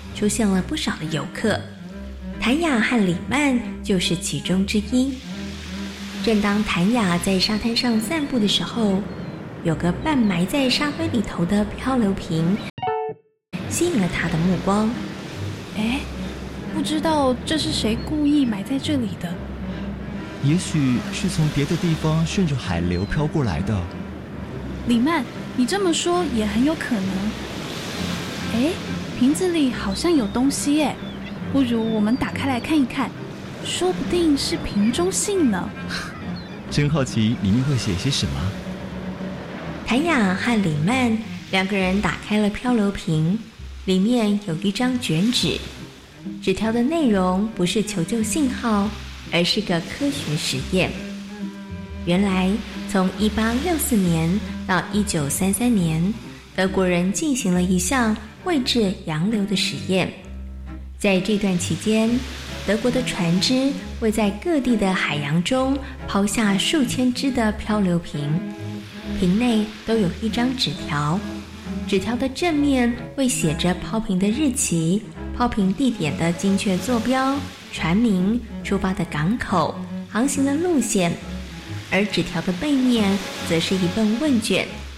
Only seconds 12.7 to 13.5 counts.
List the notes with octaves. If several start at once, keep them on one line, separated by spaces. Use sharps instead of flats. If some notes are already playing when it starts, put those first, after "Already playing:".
A4 F#5 A#5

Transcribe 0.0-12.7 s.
出现了不少的游客，谭雅和李曼就是其中之一。正当谭雅在沙滩上散步的时候，有个半埋在沙堆里头的漂流瓶